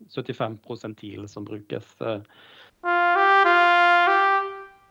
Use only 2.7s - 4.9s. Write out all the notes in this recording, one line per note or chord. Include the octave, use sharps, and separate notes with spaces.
F4
G4
F4
G4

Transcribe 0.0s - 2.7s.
75 prosentil som brukes. Eh,